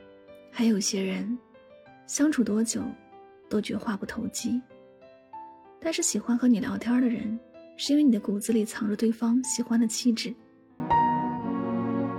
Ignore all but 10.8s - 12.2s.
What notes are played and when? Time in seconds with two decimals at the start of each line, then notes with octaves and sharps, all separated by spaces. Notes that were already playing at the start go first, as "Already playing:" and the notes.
Already playing: D#3 F#3 B3
10.90 A#5
11.41 A#2 F#3 A#3 C#4